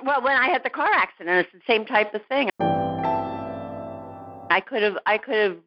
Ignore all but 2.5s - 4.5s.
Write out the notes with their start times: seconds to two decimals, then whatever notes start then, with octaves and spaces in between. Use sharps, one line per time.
2.59 A1 G2 E3 C4 D5 G5
2.99 G5
3.03 E5 A5